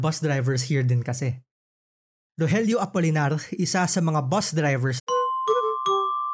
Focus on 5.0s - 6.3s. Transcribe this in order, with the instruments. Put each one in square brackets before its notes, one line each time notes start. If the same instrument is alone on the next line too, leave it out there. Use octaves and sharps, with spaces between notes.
[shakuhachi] B4 [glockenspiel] C6
[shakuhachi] A4 [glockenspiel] D6
[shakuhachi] B4
A4
[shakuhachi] G4 [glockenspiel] D6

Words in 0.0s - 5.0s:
bus drivers here din kasi. Rogelio Apolinar, isa sa mga bus drivers